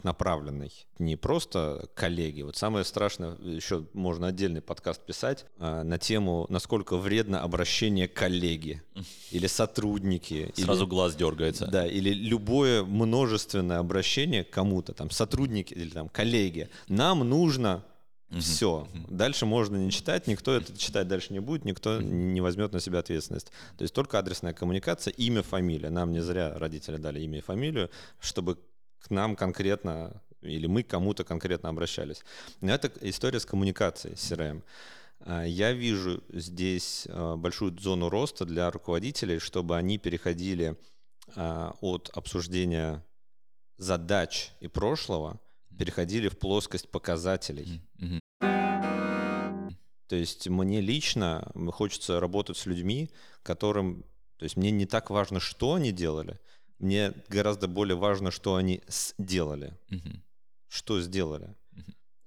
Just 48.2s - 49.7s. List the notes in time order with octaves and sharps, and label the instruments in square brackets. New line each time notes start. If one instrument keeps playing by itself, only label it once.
[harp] F2 G3 G4 [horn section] G#3 B3
[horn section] A#3 B3 D#4